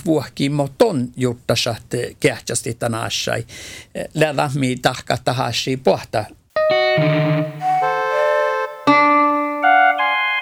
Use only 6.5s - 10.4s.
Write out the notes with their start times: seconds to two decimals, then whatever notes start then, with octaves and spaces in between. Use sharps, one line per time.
6.56 D#5
6.71 F#4
6.97 D3 D#3
7.61 F#5
7.82 A4 C5
8.11 D5
8.87 D4
9.62 F5 F#5
9.98 G#5 C6